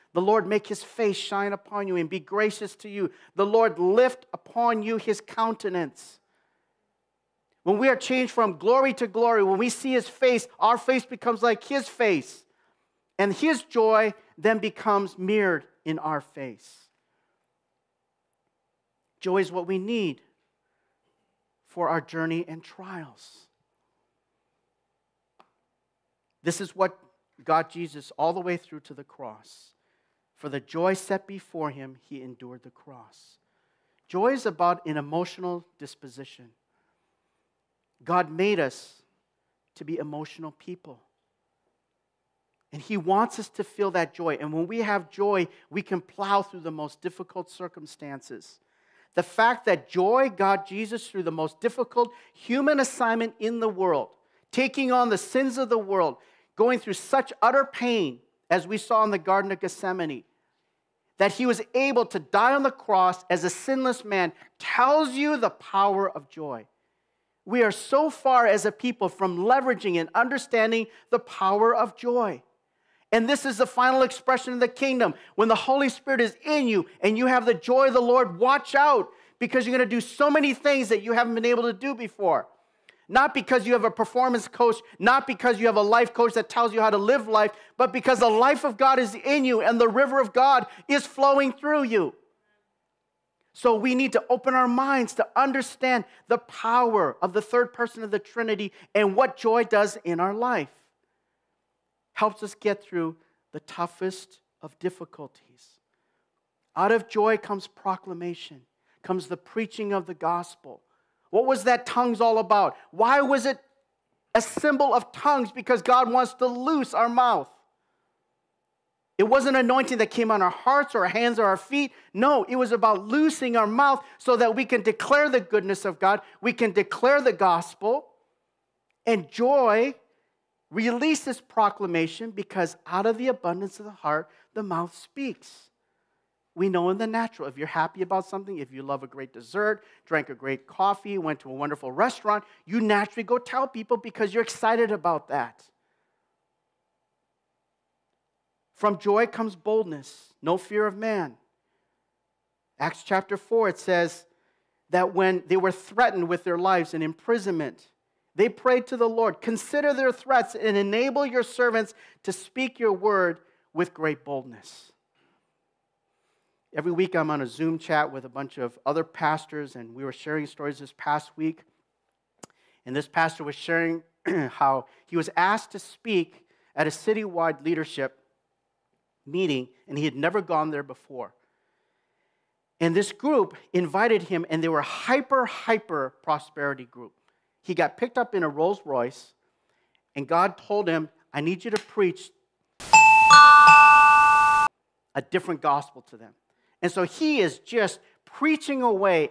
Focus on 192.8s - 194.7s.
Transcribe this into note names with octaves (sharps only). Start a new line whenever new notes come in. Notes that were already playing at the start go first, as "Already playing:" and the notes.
A5 E7
D6 F#6
A5 E7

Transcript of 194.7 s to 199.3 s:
a different gospel to them. And so he is just preaching away.